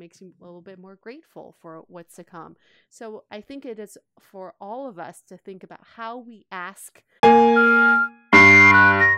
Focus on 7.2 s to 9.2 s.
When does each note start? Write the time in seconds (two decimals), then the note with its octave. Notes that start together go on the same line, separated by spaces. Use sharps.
7.23 A#3 G#5
7.56 F6
8.33 G2 C7
8.73 F#6
9.00 A#6